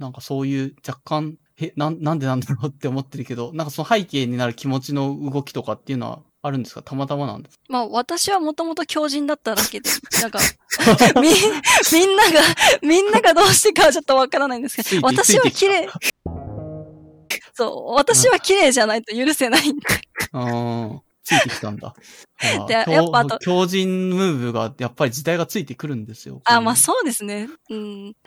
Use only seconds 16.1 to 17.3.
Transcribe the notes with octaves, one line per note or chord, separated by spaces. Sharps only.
E2
C#3
G#2
D#3